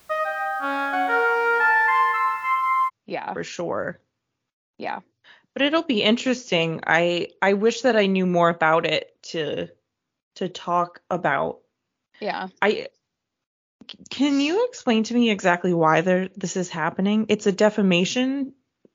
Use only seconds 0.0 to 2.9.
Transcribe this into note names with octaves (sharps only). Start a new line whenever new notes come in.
D#5
G5
C#4
F#5
A#4
A5
C6
E6
C6
C6